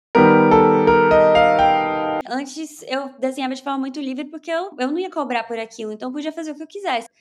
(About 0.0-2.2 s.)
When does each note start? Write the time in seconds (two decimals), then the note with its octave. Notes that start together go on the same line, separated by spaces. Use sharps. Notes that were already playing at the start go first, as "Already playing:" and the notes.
0.15 D#3 G3 B3 A#4
0.51 A4
0.87 A#4
1.11 D#5
1.35 F5
1.59 G5